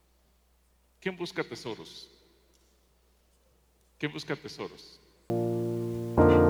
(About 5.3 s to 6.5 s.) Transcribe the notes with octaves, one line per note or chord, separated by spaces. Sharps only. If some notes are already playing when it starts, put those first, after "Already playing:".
Already playing: A#2 F3 A#3 D4 F4
F2 D3 F3 A#3 D#4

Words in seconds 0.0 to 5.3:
¿Quién busca tesoros? ¿Quién busca tesoros?